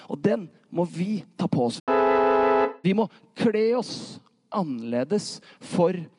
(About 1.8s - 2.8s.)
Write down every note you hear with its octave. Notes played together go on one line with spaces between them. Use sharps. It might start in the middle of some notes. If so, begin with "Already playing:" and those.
C4 G#4 A4 B4 E5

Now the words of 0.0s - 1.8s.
Og den må vi ta på oss.